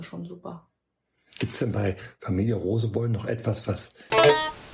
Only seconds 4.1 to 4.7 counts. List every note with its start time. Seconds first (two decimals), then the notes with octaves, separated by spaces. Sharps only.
4.12 A3
4.18 E4
4.23 D3
4.29 D#4